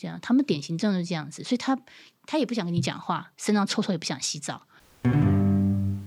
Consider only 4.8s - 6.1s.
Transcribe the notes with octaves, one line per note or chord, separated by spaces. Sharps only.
B2
D3
G2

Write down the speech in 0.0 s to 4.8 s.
这样，他们典型症就是这样子，所以他他也不想跟你讲话，身上臭臭也不想洗澡。